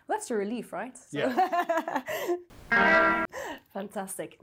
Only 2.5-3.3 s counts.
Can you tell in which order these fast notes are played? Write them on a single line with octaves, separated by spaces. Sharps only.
A#3 G3 D#4 E4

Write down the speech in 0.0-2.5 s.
Well, that's a relief, right? So. Yeah.